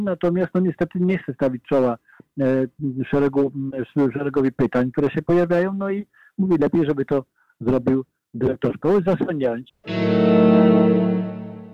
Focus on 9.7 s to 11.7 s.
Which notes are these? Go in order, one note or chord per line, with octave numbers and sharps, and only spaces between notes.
A2 D#3 F#3 A3